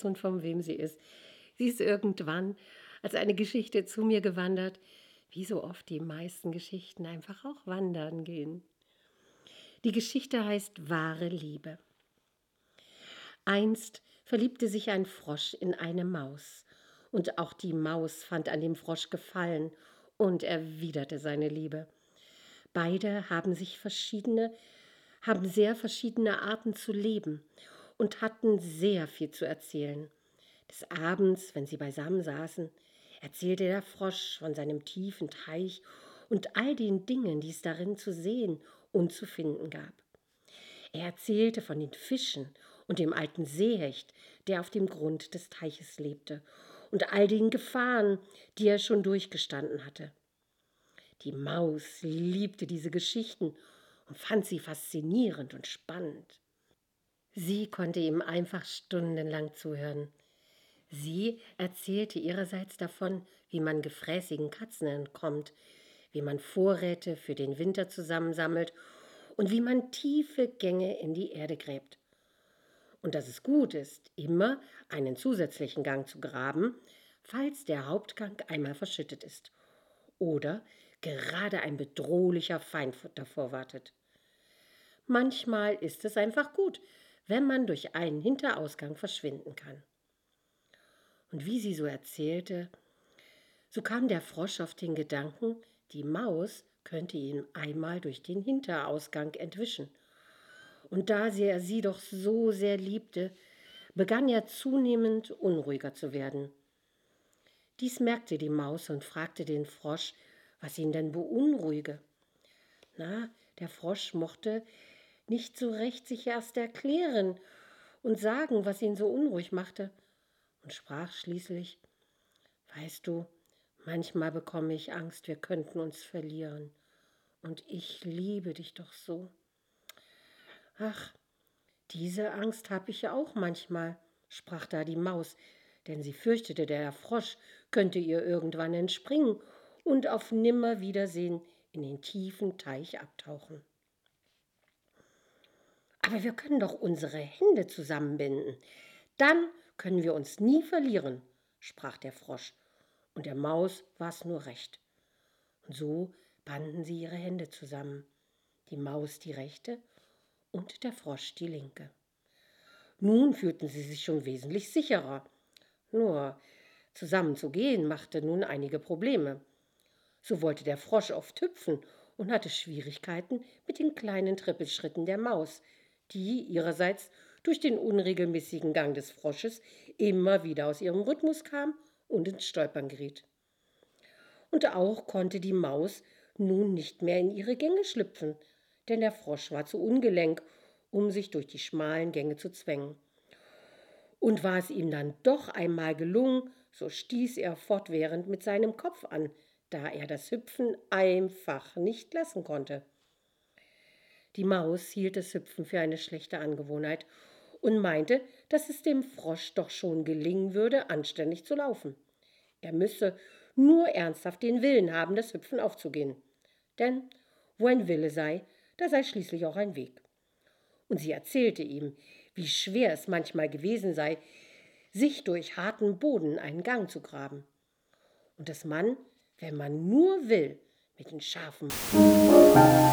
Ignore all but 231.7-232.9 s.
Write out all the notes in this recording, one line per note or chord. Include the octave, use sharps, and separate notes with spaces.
G2 G#3 D#4
C#4 D4 F4 G#4 D5 D#5
D#2 C3 D#4 F5 G5 A5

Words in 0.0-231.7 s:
und von wem sie ist. Sie ist irgendwann als eine Geschichte zu mir gewandert, wie so oft die meisten Geschichten einfach auch wandern gehen. Die Geschichte heißt Wahre Liebe. Einst verliebte sich ein Frosch in eine Maus, und auch die Maus fand an dem Frosch Gefallen und erwiderte seine Liebe. Beide haben sich verschiedene, haben sehr verschiedene Arten zu leben und hatten sehr viel zu erzählen. Des Abends, wenn sie beisammen saßen, erzählte der Frosch von seinem tiefen Teich und all den Dingen, die es darin zu sehen und zu finden gab. Er erzählte von den Fischen und dem alten Seehecht, der auf dem Grund des Teiches lebte, und all den Gefahren, die er schon durchgestanden hatte. Die Maus liebte diese Geschichten und fand sie faszinierend und spannend. Sie konnte ihm einfach stundenlang zuhören. Sie erzählte ihrerseits davon, wie man gefräßigen Katzen entkommt, wie man Vorräte für den Winter zusammensammelt und wie man tiefe Gänge in die Erde gräbt. Und dass es gut ist, immer einen zusätzlichen Gang zu graben, falls der Hauptgang einmal verschüttet ist oder gerade ein bedrohlicher Feind davor wartet. Manchmal ist es einfach gut, wenn man durch einen Hinterausgang verschwinden kann. Und wie sie so erzählte, so kam der Frosch auf den Gedanken, die Maus könnte ihn einmal durch den Hinterausgang entwischen. Und da er sie doch so sehr liebte, begann er zunehmend unruhiger zu werden. Dies merkte die Maus und fragte den Frosch, was ihn denn beunruhige. Na, der Frosch mochte nicht so recht sich erst erklären und sagen, was ihn so unruhig machte, und sprach schließlich Weißt du, manchmal bekomme ich Angst, wir könnten uns verlieren, und ich liebe dich doch so. Ach, diese Angst habe ich ja auch manchmal, sprach da die Maus, denn sie fürchtete, der Frosch könnte ihr irgendwann entspringen und auf Nimmerwiedersehen in den tiefen Teich abtauchen. Aber wir können doch unsere Hände zusammenbinden. Dann können wir uns nie verlieren, sprach der Frosch, und der Maus war es nur recht. Und so banden sie ihre Hände zusammen, die Maus die rechte und der Frosch die linke. Nun fühlten sie sich schon wesentlich sicherer. Nur zusammenzugehen machte nun einige Probleme. So wollte der Frosch oft hüpfen und hatte Schwierigkeiten mit den kleinen Trippelschritten der Maus, die ihrerseits durch den unregelmäßigen Gang des Frosches immer wieder aus ihrem Rhythmus kam und ins Stolpern geriet. Und auch konnte die Maus nun nicht mehr in ihre Gänge schlüpfen, denn der Frosch war zu ungelenk, um sich durch die schmalen Gänge zu zwängen. Und war es ihm dann doch einmal gelungen, so stieß er fortwährend mit seinem Kopf an, da er das Hüpfen einfach nicht lassen konnte. Die Maus hielt das Hüpfen für eine schlechte Angewohnheit und meinte, dass es dem Frosch doch schon gelingen würde, anständig zu laufen. Er müsse nur ernsthaft den Willen haben, das Hüpfen aufzugehen. Denn wo ein Wille sei, da sei schließlich auch ein Weg. Und sie erzählte ihm, wie schwer es manchmal gewesen sei, sich durch harten Boden einen Gang zu graben. Und dass man, wenn man nur will, mit den scharfen